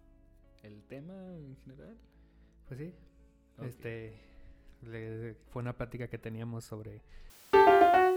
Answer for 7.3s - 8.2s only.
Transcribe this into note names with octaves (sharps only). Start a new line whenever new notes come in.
G4 A4
F4 G4
F4
F#4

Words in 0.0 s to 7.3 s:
el, tema en general. Pues sí. Este fue una plática que teníamos sobre